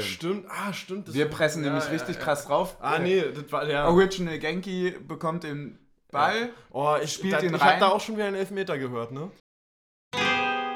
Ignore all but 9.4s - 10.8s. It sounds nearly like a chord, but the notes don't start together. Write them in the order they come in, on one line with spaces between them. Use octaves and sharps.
B3 G#4 G4 C5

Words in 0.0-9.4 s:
Stimmt, ah, stimmt. Wir pressen nämlich ja, richtig ja. krass drauf. Ah, nee, das war der. Original Genki bekommt den Ball. Oh, ich, Spielt da, den ich rein. hab da auch schon wieder einen Elfmeter gehört, ne?